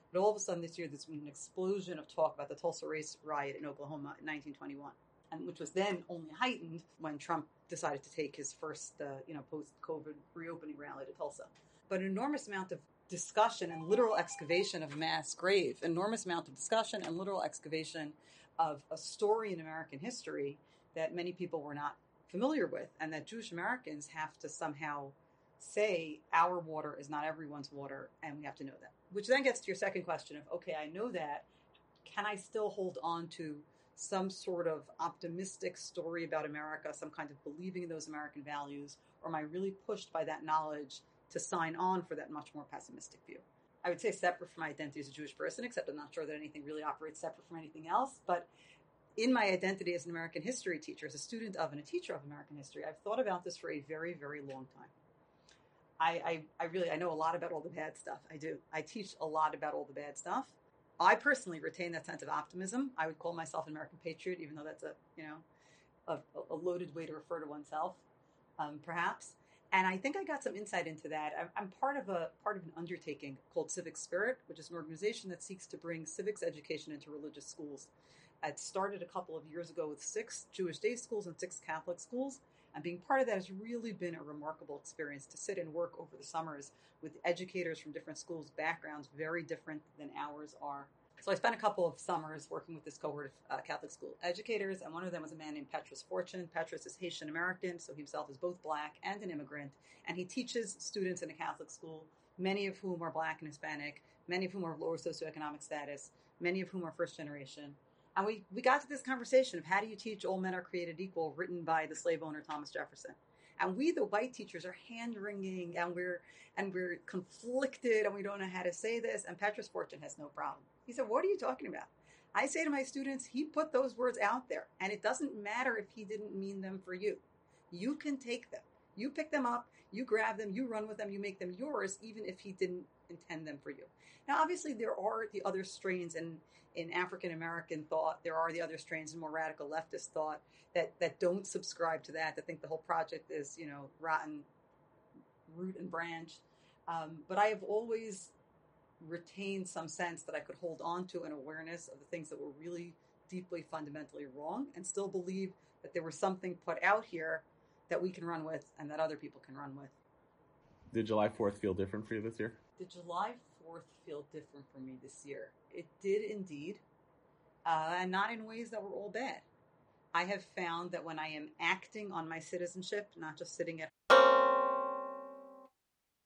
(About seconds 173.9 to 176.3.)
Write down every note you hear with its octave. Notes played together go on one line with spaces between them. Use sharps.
G3 A#3 C4 C#4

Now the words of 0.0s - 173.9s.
but all of a sudden this year there's been an explosion of talk about the Tulsa race riot in Oklahoma in 1921 and which was then only heightened when Trump decided to take his first, uh, you know, post-COVID reopening rally to Tulsa but an enormous amount of discussion and literal excavation of mass grave, enormous amount of discussion and literal excavation of a story in American history that many people were not familiar with, and that Jewish Americans have to somehow say our water is not everyone's water, and we have to know that. Which then gets to your second question of okay, I know that. Can I still hold on to some sort of optimistic story about America, some kind of believing in those American values, or am I really pushed by that knowledge to sign on for that much more pessimistic view. I would say separate from my identity as a Jewish person, except I'm not sure that anything really operates separate from anything else. But in my identity as an American history teacher, as a student of and a teacher of American history, I've thought about this for a very, very long time. I, I, I really I know a lot about all the bad stuff. I do. I teach a lot about all the bad stuff. I personally retain that sense of optimism. I would call myself an American patriot, even though that's a you know a, a loaded way to refer to oneself, um, perhaps and I think I got some insight into that. I'm, I'm, part of a part of an undertaking called Civic Spirit, which is an organization that seeks to bring civics education into religious schools. It started a couple of years ago with six Jewish day schools and six Catholic schools, and being part of that has really been a remarkable experience to sit and work over the summers with educators from different schools, backgrounds very different than ours are. So I spent a couple of summers working with this cohort of uh, Catholic school educators, and one of them was a man named Petrus Fortune. Petrus is Haitian American, so he himself is both black and an immigrant, and he teaches students in a Catholic school, many of whom are black and Hispanic, many of whom are lower socioeconomic status, many of whom are first generation. And we, we got to this conversation of how do you teach all men are created equal, written by the slave owner Thomas Jefferson. And we, the white teachers, are hand wringing and we're and we're conflicted and we don't know how to say this. And Petrus Fortune has no problem. He said, What are you talking about? I say to my students, he put those words out there, and it doesn't matter if he didn't mean them for you. You can take them. You pick them up, you grab them, you run with them, you make them yours, even if he didn't intend them for you. Now, obviously, there are the other strains in, in African American thought. There are the other strains in more radical leftist thought that, that don't subscribe to that, that think the whole project is, you know, rotten root and branch. Um, but I have always retained some sense that I could hold on to an awareness of the things that were really deeply fundamentally wrong and still believe that there was something put out here that we can run with and that other people can run with. Did July 4th feel different for you this year? Did July 4th feel different for me this year? It did indeed, uh, and not in ways that were all bad. I have found that when I am acting on my citizenship, not just sitting at